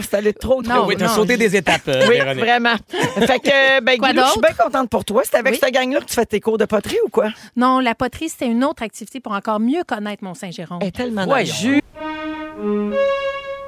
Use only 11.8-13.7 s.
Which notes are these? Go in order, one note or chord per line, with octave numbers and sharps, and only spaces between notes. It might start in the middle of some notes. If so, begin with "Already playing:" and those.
D#4
G#3
C#5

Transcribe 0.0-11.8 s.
C'est allé trop, trop Non, Oui, vite. t'as sauté des étapes, euh, Oui, vraiment. Fait que, ben, Quoi Guilou, je suis bien contente pour toi. C'est avec Oui. cette gang-là que tu fais tes cours de poterie ou quoi? Non, la poterie, c'était une autre activité pour encore mieux connaître Mont-Saint-Jérôme. Elle est tellement jus.